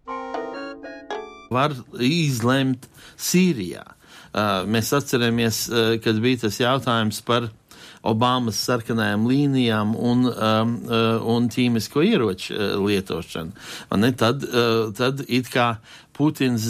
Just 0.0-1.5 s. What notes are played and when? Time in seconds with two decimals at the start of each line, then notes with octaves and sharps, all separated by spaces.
0.08 C4 A#4 G5 G#5 C6
0.34 D#3 E3 A4 E5 F#5
0.53 C#4 E4 C#5 F6
0.83 D4 C5 E5 G#5
1.10 A3 F#4 G#4 D6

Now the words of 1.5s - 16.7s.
var izlemt Sīrijā. Mēs atceramies, kad bija tas jautājums par Obamas sarkanajām līnijām un, um, un ķīmisko ieroču lietošanu. Ne, tad, tad it kā Putins